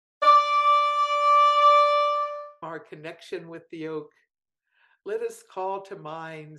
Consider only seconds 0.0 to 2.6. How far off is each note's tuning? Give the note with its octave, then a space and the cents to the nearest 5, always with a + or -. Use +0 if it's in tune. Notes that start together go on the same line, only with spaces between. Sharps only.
D5 -5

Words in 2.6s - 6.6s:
our connection with the oak, let us call to mind